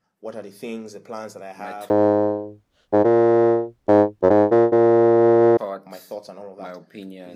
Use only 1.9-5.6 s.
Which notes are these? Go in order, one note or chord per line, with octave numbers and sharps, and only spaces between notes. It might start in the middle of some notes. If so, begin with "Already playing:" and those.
Already playing: G#2
G#2
A#2
G#2
F#2
G#2
A#2
A#2